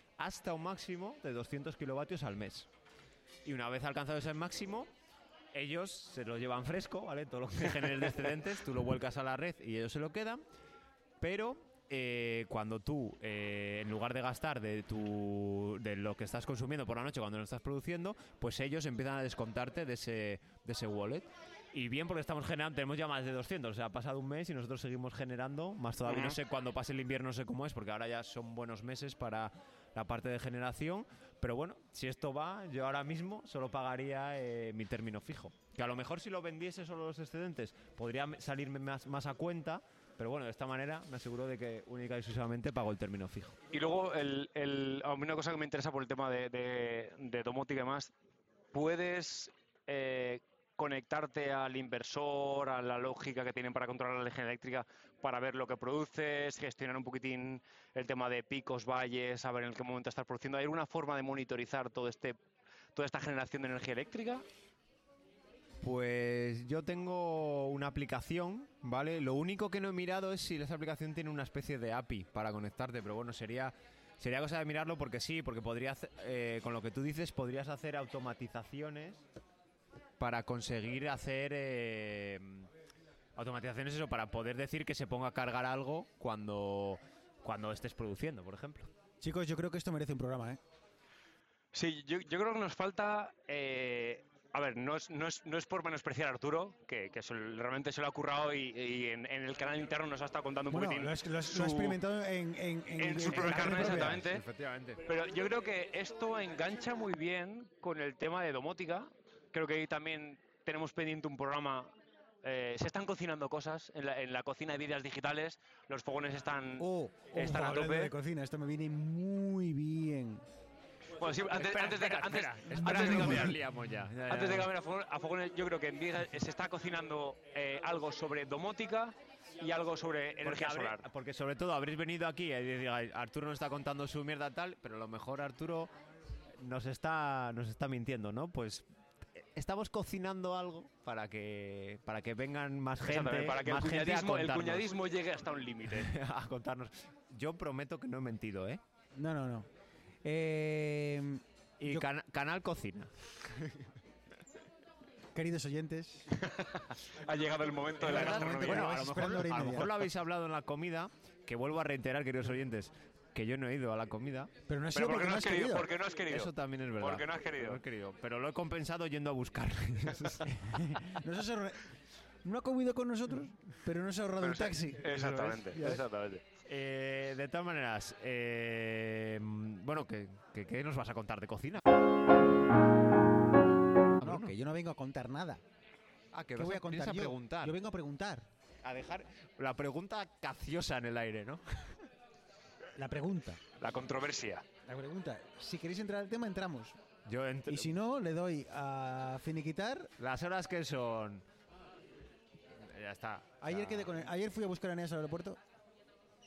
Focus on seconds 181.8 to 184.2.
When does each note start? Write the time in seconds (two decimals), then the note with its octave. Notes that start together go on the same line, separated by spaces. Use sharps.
181.85 G#3 C#4 F4 C5 F5
182.27 G#3 C#4 F4 C5 F5
182.70 A#2 G#3 D#4
183.12 A#2 G#3 D#4
183.53 F#3 C#4 F#4 C#5
183.95 F#3 C#4 F#4 C#5